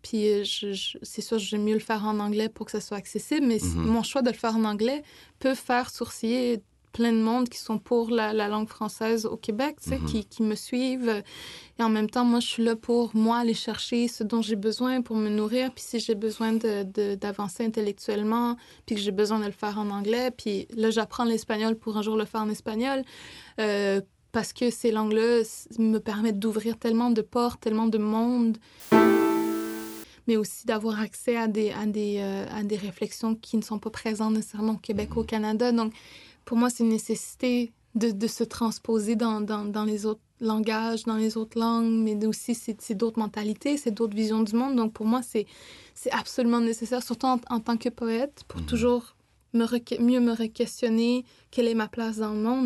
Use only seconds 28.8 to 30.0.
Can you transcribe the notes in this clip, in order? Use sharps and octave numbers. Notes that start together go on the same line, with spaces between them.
A3 E4 G4 A4